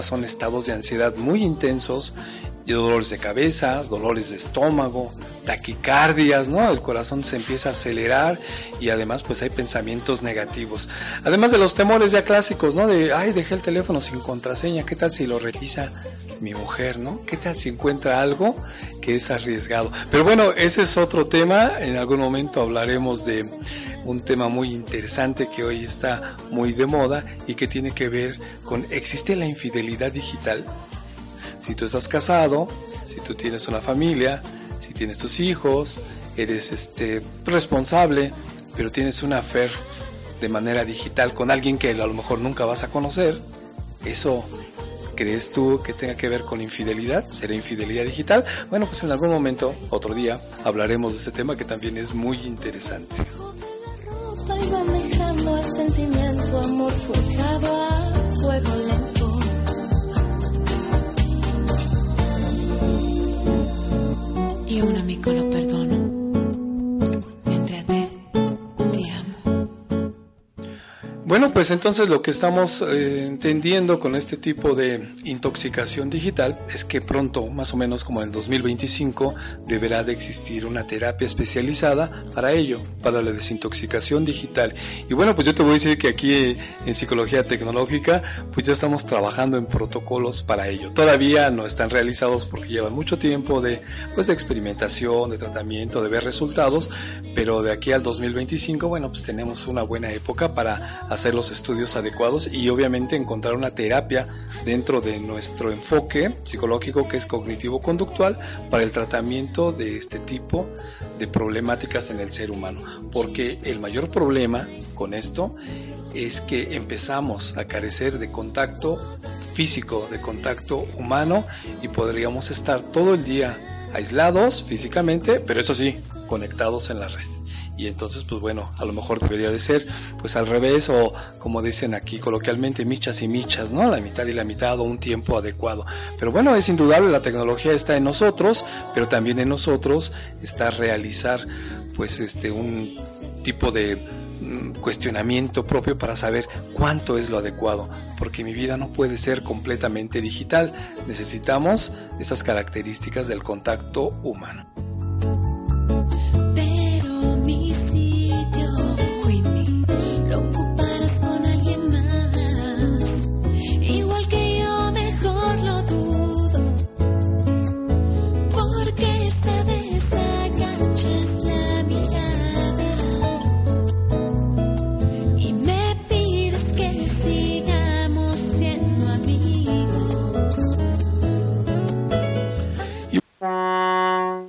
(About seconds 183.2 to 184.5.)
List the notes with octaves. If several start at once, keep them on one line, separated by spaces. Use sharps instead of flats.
F#3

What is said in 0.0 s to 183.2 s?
son estados de ansiedad muy intensos y dolores de cabeza, dolores de estómago, taquicardias, ¿no? El corazón se empieza a acelerar y además pues hay pensamientos negativos. Además de los temores ya clásicos, ¿no? De, ay, dejé el teléfono sin contraseña, ¿qué tal si lo revisa mi mujer, ¿no? ¿Qué tal si encuentra algo que es arriesgado? Pero bueno, ese es otro tema, en algún momento hablaremos de un tema muy interesante que hoy está muy de moda y que tiene que ver con, ¿existe la infidelidad digital? Si tú estás casado, si tú tienes una familia, si tienes tus hijos, eres este responsable, pero tienes una affair de manera digital con alguien que a lo mejor nunca vas a conocer, eso ¿Crees tú que tenga que ver con infidelidad? ¿Será infidelidad digital? Bueno, pues en algún momento, otro día, hablaremos de ese tema que también es muy interesante. ropa el sentimiento, amor forjado a fuego lento. Y un amigo lo perdono. Bueno, pues entonces lo que estamos eh, entendiendo con este tipo de intoxicación digital es que pronto, más o menos como en el 2025, deberá de existir una terapia especializada para ello, para la desintoxicación digital. Y bueno, pues yo te voy a decir que aquí en psicología tecnológica, pues ya estamos trabajando en protocolos para ello. Todavía no están realizados porque llevan mucho tiempo de, pues de experimentación, de tratamiento, de ver resultados, pero de aquí al 2025, bueno, pues tenemos una buena época para hacer los estudios adecuados y obviamente encontrar una terapia dentro de nuestro enfoque psicológico que es cognitivo-conductual para el tratamiento de este tipo de problemáticas en el ser humano. Porque el mayor problema con esto es que empezamos a carecer de contacto físico, de contacto humano y podríamos estar todo el día aislados físicamente, pero eso sí, conectados en la red. Y entonces, pues bueno, a lo mejor debería de ser pues al revés o como dicen aquí coloquialmente, michas y michas, ¿no? La mitad y la mitad o un tiempo adecuado. Pero bueno, es indudable, la tecnología está en nosotros, pero también en nosotros está realizar pues este un tipo de mm, cuestionamiento propio para saber cuánto es lo adecuado, porque mi vida no puede ser completamente digital, necesitamos esas características del contacto humano. Y